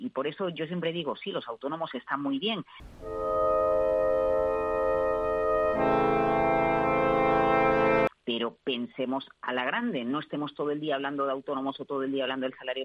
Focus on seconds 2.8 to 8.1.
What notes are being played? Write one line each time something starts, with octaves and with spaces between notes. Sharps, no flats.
C4 E4 A4 C5 D#5
C#3 E3 A3 C4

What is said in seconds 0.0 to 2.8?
Y por eso yo siempre digo, sí, los autónomos están muy bien,